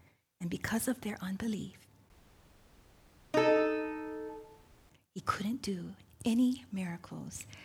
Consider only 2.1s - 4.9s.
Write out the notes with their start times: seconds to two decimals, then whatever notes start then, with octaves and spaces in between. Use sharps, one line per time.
3.34 D#4 A4